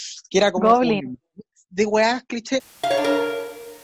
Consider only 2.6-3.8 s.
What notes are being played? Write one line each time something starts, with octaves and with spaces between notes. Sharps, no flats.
F5
C#5
D4
A#4